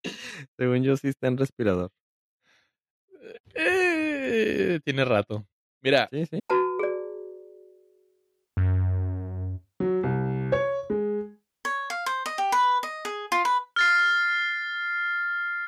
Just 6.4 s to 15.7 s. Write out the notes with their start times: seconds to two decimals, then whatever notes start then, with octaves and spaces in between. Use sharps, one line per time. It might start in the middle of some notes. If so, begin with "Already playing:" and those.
6.50 F#4 B4 A5 A#5
6.79 G#4 D5
8.57 F#2
9.80 F#3
10.03 C2
10.52 C#5
10.90 G#3
11.65 C#5
11.90 F5
12.06 C5
12.26 D#5
12.38 G4
12.52 B4
12.83 D#5
13.05 G#4
13.32 F4
13.45 B4
13.76 F6 A6 C7